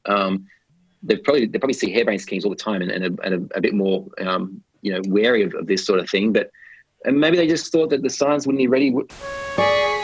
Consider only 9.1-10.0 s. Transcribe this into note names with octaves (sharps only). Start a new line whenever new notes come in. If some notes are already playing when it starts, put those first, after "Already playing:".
C#5
G#4 D5 C#6 B6